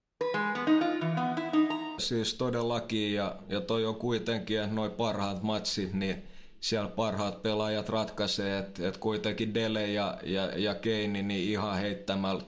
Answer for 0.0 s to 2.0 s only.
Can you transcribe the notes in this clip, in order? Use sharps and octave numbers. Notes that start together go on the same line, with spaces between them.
B4
G#3
B3
D#4
F4
E3
B3
E4
D#4
A#5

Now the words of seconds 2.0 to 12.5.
siis todellakin, ja, ja toi on kuitenkin, noin parhaat matsit, niin siellä parhaat pelaajat ratkaisee, että et kuitenkin Dele ja, ja, ja Keini niin ihan heittämällä